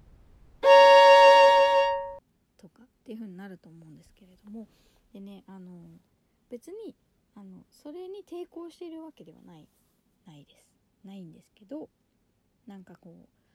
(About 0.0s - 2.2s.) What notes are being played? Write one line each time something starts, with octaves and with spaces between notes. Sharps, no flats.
C#5 A#5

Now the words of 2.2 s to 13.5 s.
とかっていう風になると思うんですけれども。でねあの別にあのそれに抵抗しているわけではないないです。ないんですけどなんかこ